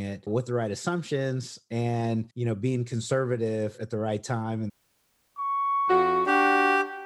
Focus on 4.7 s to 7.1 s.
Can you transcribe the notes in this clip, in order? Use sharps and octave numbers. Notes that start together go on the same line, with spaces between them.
C#6
F2 F#4
D4 F#4 G4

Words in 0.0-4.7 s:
it with the right assumptions and you know being conservative at the right time in